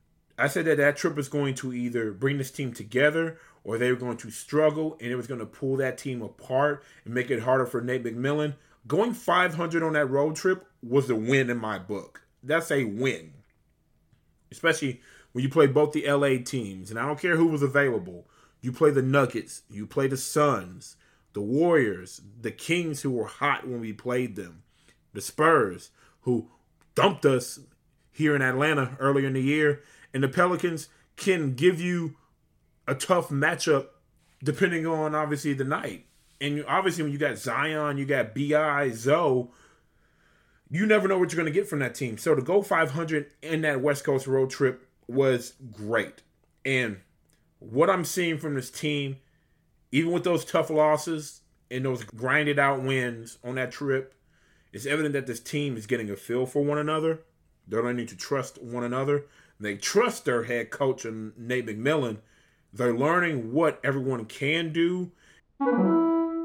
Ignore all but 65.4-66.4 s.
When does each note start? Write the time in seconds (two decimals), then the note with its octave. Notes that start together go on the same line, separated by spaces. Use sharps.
65.60 C#4
65.66 B4
65.72 A#3
65.77 F#3
65.83 E4